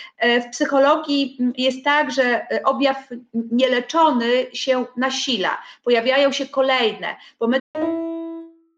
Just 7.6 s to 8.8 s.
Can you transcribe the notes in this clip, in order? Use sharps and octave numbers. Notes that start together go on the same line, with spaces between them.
D#4
E4